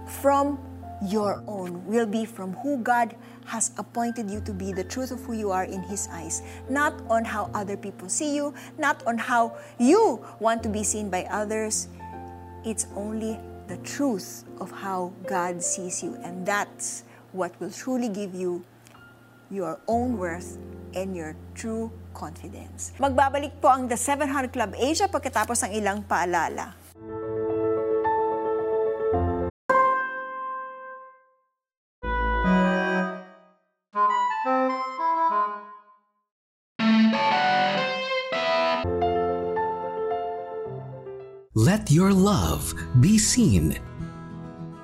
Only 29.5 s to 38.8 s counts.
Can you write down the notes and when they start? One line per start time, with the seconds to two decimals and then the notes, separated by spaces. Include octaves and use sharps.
29.69 C5
32.03 A1 B4
32.44 F#3 E4 D#5
32.64 G4
33.94 G#3
34.09 B5
34.30 A5
34.45 C4
34.69 C6
34.99 E4
35.16 E4
35.30 G#3
36.80 A3
37.13 C#5 A5
37.31 G3 F#5
37.77 C5
38.33 B3 E5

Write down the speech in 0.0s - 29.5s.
from your own will be from who God has appointed you to be, the truth of who you are in His eyes, not on how other people see you, not on how you want to be seen by others. It's only the truth of how God sees you, and that's what will truly give you your own worth and your true confidence. Magbabalik po ang The 700 Club Asia pagkatapos ng ilang paalala.